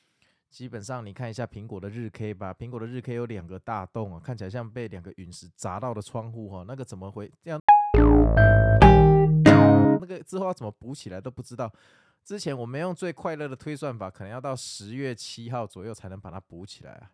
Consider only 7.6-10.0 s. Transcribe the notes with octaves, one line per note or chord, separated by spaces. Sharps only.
G#5
A1 D4 G#4
G#2 E5 G6
A#1 D#3 G3 G4 G#5
G#2 C#3 G#3 D#4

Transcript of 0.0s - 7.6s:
基本上你看一下苹果的日 K 吧，苹果的日 K 有两个大洞啊，看起来像被两个陨石砸到的窗户哈，那个怎么回这样？